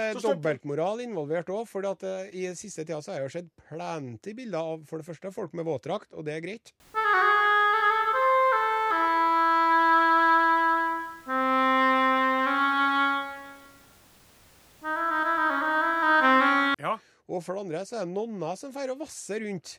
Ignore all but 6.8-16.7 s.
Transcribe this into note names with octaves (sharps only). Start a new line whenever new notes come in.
A4
G#4
F#4
G#4
A4
G#4
A4
A4
C5
A4
E4
C4
C#4
D#4
E4
D#4
E4
D#4
C#4
D#4
E4
D#4
C4
C#4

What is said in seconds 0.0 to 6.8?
eh, dobbeltmoral involvert òg. For at, uh, i siste tida så har jeg jo sett plenty bilder av for det første folk med våtdrakt, og det er greit.